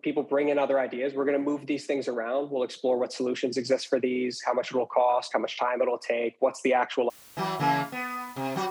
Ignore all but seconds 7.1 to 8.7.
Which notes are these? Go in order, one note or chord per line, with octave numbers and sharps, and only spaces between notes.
E3 F#3
C#3 E3 A#3
B3
C3
F#3 F#4